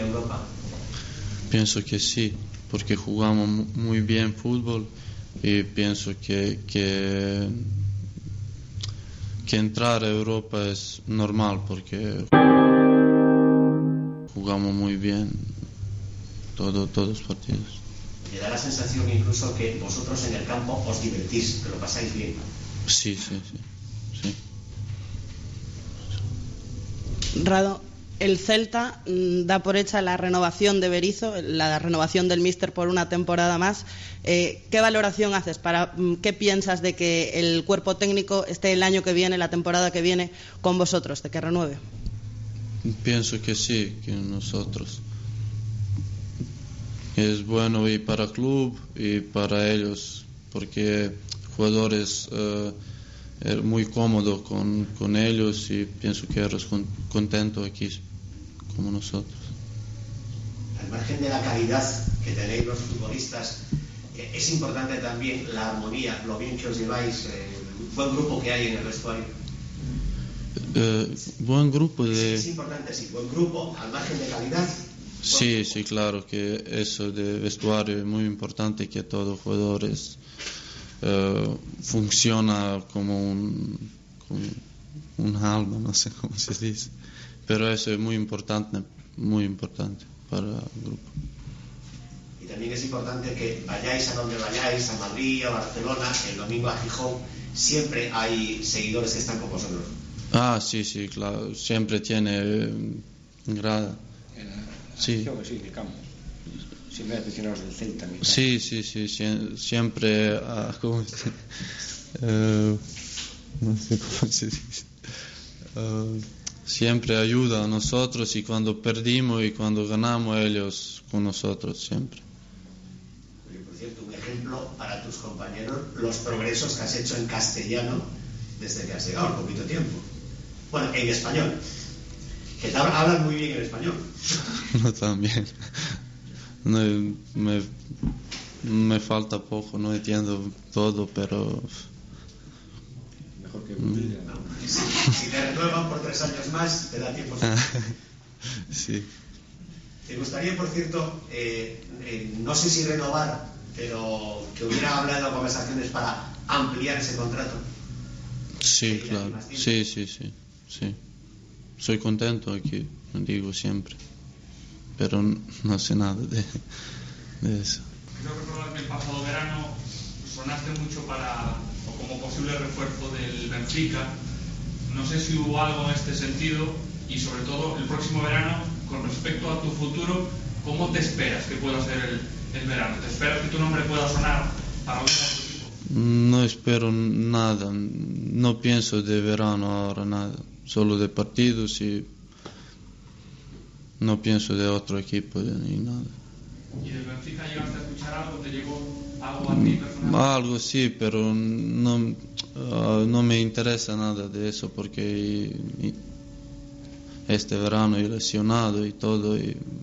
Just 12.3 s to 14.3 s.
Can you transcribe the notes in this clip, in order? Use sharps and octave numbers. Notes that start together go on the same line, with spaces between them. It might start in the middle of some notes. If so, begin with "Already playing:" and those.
D#3 C4 G4 D5 G#5